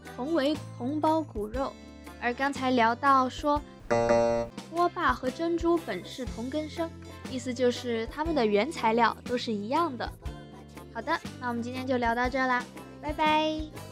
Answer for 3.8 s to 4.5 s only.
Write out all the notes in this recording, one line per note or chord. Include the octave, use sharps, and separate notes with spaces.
A#2
A#2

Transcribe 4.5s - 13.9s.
锅巴和珍珠本是同根生，意思就是它们的原材料都是一样的。好的，那我们今天就聊到这啦。拜拜。